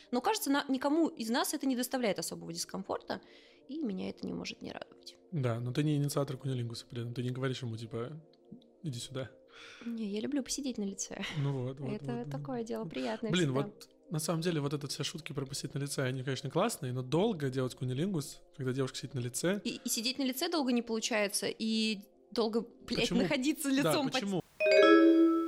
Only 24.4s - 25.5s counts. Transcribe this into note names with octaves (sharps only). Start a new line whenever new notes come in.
D#5
G4
C#5
G#4
E4